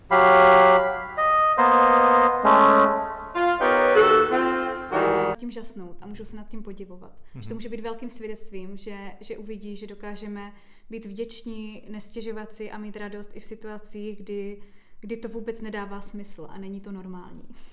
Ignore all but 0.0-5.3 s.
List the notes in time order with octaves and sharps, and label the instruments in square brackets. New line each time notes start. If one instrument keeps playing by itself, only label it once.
[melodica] F#3 G4 F5 B5
D#5
A#3 B3 C5 D#5
G#3 A3 C#4
[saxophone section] F4
B3 D#4 G4 A#4 B4 C#5
D#2 F#4 A4
C4 F4
G#2 D#3 E3 G3 F#4 A#4